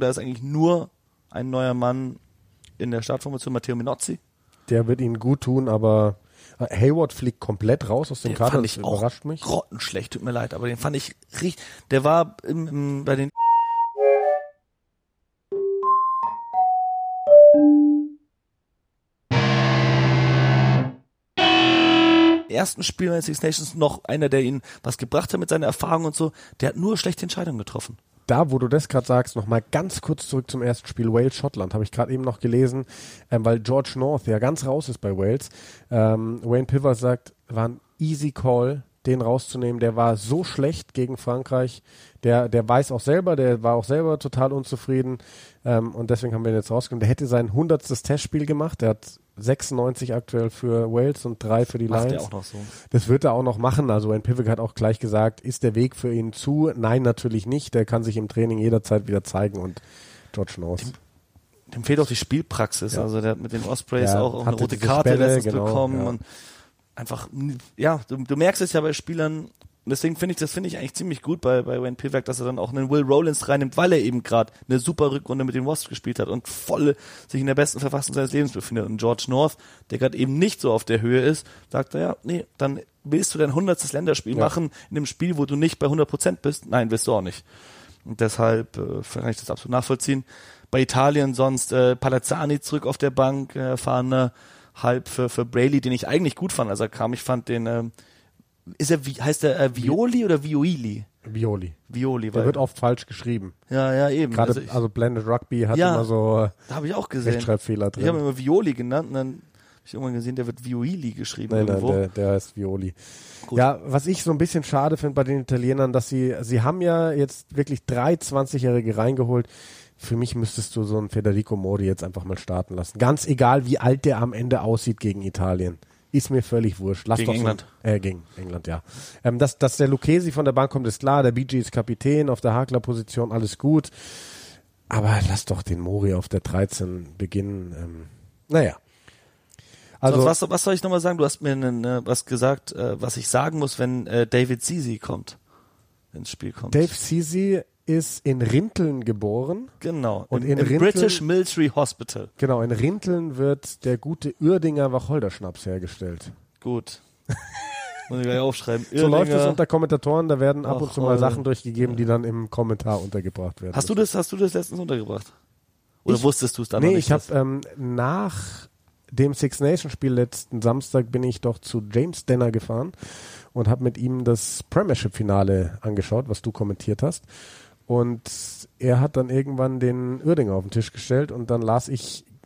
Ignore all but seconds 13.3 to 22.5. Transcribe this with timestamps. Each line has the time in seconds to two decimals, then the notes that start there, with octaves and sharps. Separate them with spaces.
13.36 A#5
13.97 G#4 C#5 F5 G5
14.20 D5 F#5
15.52 G4
15.83 C6
16.23 A#5
16.53 F#5
17.27 D5
17.54 D4
19.31 C3 A#4
21.38 E4 F#4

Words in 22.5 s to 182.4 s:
ersten Spielen bei den Six Nations noch einer, der ihn was gebracht hat mit seiner Erfahrung und so. Der hat nur schlechte Entscheidungen getroffen. Da, wo du das gerade sagst, noch mal ganz kurz zurück zum ersten Spiel Wales-Schottland. Habe ich gerade eben noch gelesen, ähm, weil George North ja ganz raus ist bei Wales. Ähm, Wayne Pivers sagt, war ein easy Call, den rauszunehmen. Der war so schlecht gegen Frankreich. Der, der weiß auch selber, der war auch selber total unzufrieden. Ähm, und deswegen haben wir ihn jetzt rausgenommen. Der hätte sein hundertstes Testspiel gemacht. Der hat 96 aktuell für Wales und drei für die Macht Lions. er auch noch so. Das wird er auch noch machen. Also Wayne Pivek hat auch gleich gesagt, ist der Weg für ihn zu? Nein, natürlich nicht. Der kann sich im Training jederzeit wieder zeigen und George North. Dem fehlt auch die Spielpraxis. Ja. Also der hat mit den Ospreys Ja, auch, eine rote Karte Sperre, letztens genau, bekommen ja. und einfach, ja, du, du merkst es ja bei Spielern, Und deswegen finde ich, das finde ich eigentlich ziemlich gut bei, bei Wayne Pivak, dass er dann auch einen Will Rollins reinnimmt, weil er eben gerade eine super Rückrunde mit den Wasps gespielt hat und voll sich in der besten Verfassung seines Lebens befindet. Und George North, der gerade eben nicht so auf der Höhe ist, sagt er, ja, nee, dann willst du dein hundertstes Länderspiel Ja. machen in einem Spiel, wo du nicht bei 100 Prozent bist? Nein, willst du auch nicht. Und deshalb äh, kann ich das absolut nachvollziehen. Bei Italien sonst äh, Palazzani zurück auf der Bank, äh, erfahrener halb für, für Braley, den ich eigentlich gut fand, als er kam. Ich fand den, ähm, ist er, wie, heißt er äh, Violi oder Vioili? Violi. Violi, Der weil, wird oft falsch geschrieben. ja, ja, eben. Gerade, also, ich, also Blended Rugby hat Ja. immer so äh, da habe ich auch gesehen. Rechtschreibfehler Ich habe drin. immer Violi genannt und dann habe ich irgendwann gesehen, der wird Vioili geschrieben Nein, nein, irgendwo. der, der heißt Violi. Gut. Ja, was ich so ein bisschen schade finde bei den Italienern, dass sie, sie haben ja jetzt wirklich drei 20-Jährige reingeholt. Für mich müsstest du so einen Federico Mori jetzt einfach mal starten lassen. Ganz egal, wie alt der am Ende aussieht gegen Italien. Ist mir völlig wurscht. Lass Gegen doch so- England. äh, gegen England, ja. Ähm, dass, dass der Lucchesi von der Bank kommt, ist klar. Der BG ist Kapitän auf der Hakler-Position, alles gut. Aber lass doch den Mori auf der 13 beginnen. Ähm, naja. Also Also, was, was soll ich nochmal sagen? Du hast mir einen, äh, was gesagt, äh, was ich sagen muss, wenn äh, David Sisi kommt, ins Spiel kommt. Dave Sisi ist in Rinteln geboren. genau. Und in im Rinteln- British Military Hospital. Genau, in Rinteln wird der gute Uerdinger Wacholderschnaps hergestellt. Gut. Muss ich gleich aufschreiben. So läuft es unter Kommentatoren, da werden ab und zu mal. Sachen durchgegeben, die dann im Kommentar untergebracht werden. Hast du das, hast du das letztens untergebracht? Oder Ich- wusstest du es dann Nee, noch nicht? ich habe ähm, nach dem Six Nation Spiel letzten Samstag bin ich doch zu James Denner gefahren und habe mit ihm das Premiership Finale angeschaut, was du kommentiert hast. Und er hat dann irgendwann den Uerdinger auf den Tisch gestellt und dann las ich